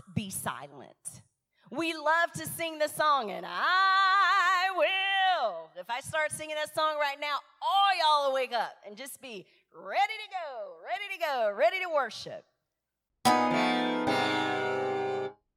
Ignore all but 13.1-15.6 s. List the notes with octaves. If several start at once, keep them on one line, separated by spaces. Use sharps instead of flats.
A#2 B3 D#4 G#4
F3 A3
G#2 C3 G3